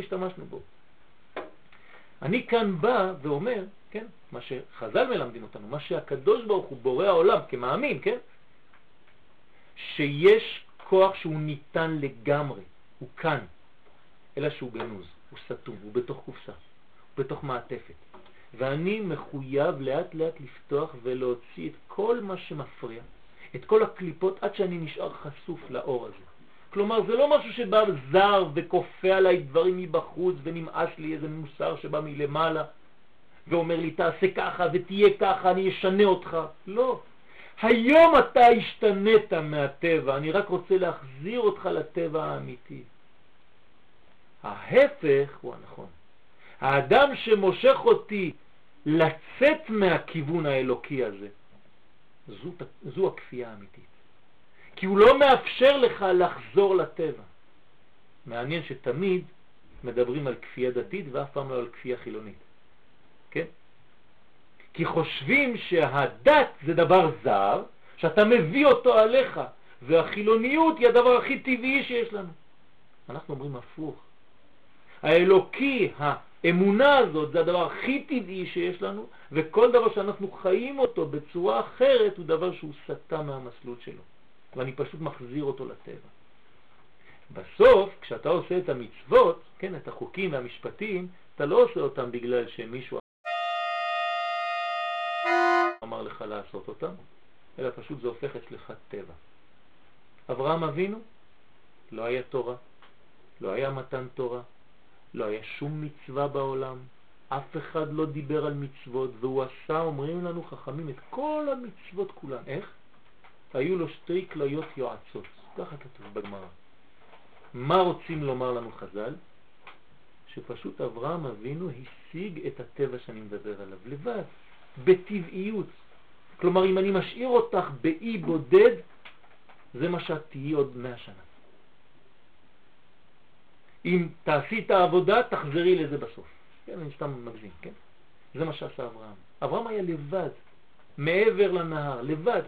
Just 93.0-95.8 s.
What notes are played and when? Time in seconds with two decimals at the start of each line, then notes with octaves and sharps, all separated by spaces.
93.26 D#5 F5
95.25 F4 D#5 F#5 B5 C6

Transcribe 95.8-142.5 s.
אמר לך לעשות אותם, אלא פשוט זה הופך אצלך טבע. אברהם אבינו, לא היה תורה, לא היה מתן תורה, לא היה שום מצווה בעולם, אף אחד לא דיבר על מצוות, והוא עשה, אומרים לנו חכמים, את כל המצוות כולן. איך? היו לו שתי כליות יועצות, ככה כתוב בגמרא. מה רוצים לומר לנו חז"ל? שפשוט אברהם אבינו השיג את הטבע שאני מדבר עליו, לבד, בטבעיות. כלומר, אם אני משאיר אותך באי בודד, זה מה שאת תהיי עוד מאה שנה. אם תעשי את העבודה, תחזרי לזה בסוף. כן, אני סתם מגזים, כן? זה מה שעשה אברהם. אברהם היה לבד, מעבר לנהר, לבד.